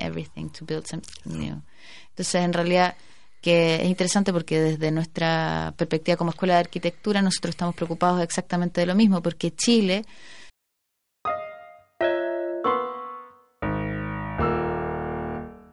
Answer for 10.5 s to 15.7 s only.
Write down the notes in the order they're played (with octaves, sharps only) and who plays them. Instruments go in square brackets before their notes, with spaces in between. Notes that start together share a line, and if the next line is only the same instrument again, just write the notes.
[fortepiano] D#5 F5 D#6
[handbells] F4 C#5 D#5 [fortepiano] E5
[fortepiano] A#3 B3 C6 [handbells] C#6 E6
[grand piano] G#1
D#1 A#3 E6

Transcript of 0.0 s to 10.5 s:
everything to build something new. Entonces, en realidad, que es interesante porque desde nuestra perspectiva como escuela de arquitectura nosotros estamos preocupados exactamente de lo mismo, porque Chile,